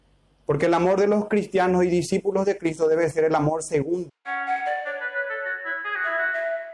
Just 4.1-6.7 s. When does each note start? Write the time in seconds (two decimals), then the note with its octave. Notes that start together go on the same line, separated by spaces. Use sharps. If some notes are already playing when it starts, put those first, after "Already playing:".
4.26 C#4 F#5
4.46 F#5
4.66 D5
4.85 D4 C#5
5.01 B4
5.15 B4
5.30 A4
5.45 F#4
5.65 E4
5.85 G#4
5.96 F#4
6.04 E4 E5
6.19 F#4
6.34 E5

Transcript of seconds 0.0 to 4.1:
Porque el amor de los cristianos y discípulos de Cristo debe ser el amor según